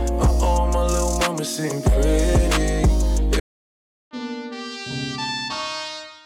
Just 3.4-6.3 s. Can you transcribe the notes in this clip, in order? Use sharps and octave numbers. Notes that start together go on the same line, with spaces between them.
A#3 B3 D4
G4
C#2 B2
A5
D#4 C#6 F6